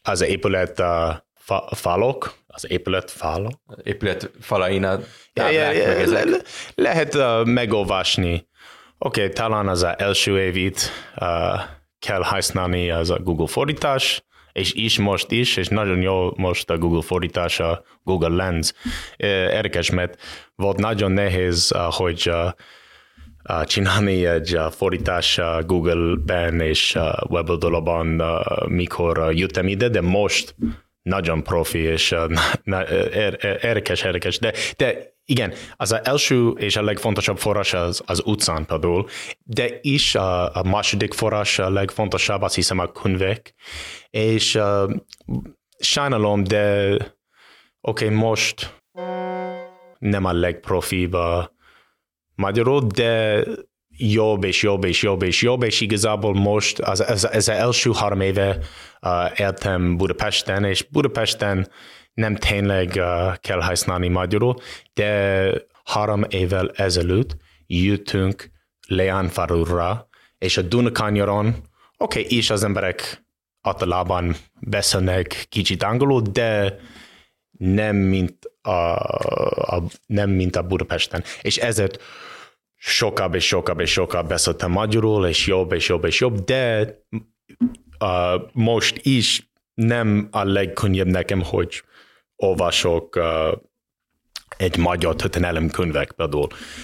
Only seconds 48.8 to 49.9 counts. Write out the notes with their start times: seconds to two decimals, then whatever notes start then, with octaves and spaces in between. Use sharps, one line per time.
48.97 F#3 C5